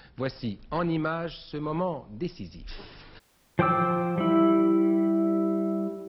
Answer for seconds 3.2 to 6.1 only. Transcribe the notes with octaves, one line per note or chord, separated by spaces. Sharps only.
F3 C5 G5 D6 E6
G3 E4